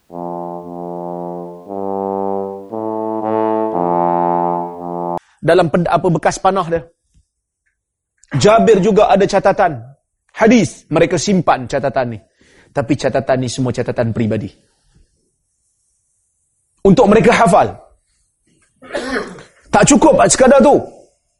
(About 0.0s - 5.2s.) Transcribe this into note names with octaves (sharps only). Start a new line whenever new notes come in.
F2
F2
G2
A2
A2
F2
F2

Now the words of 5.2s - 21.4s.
dalam apa bekas panah dia. Jabir juga ada catatan hadis mereka simpan catatan ni tapi catatan ni semua catatan pribadi untuk mereka hafal tak cukup sekadar tu